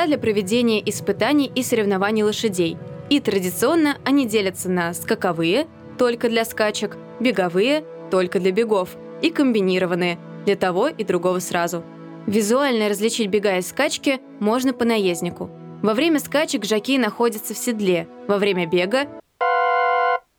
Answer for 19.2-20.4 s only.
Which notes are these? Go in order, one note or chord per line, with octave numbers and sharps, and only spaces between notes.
B4 F5 F#5 C6